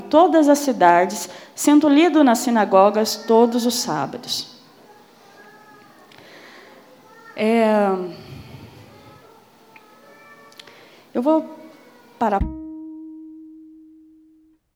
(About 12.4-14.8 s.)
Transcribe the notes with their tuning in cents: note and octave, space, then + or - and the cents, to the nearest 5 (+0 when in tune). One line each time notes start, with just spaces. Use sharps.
D#4 +25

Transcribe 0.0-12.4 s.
todas as cidades, sendo lido nas sinagogas todos os sábados. É... Eu vou parar